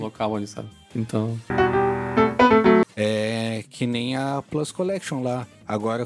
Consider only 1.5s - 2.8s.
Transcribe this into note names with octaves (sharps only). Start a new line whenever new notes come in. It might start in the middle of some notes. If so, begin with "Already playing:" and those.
Already playing: E2 B2 G3
F#4
G4
A3 A4
B3 B4
A3 A4
F#3 A3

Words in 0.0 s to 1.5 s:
local ali, sabe? Então.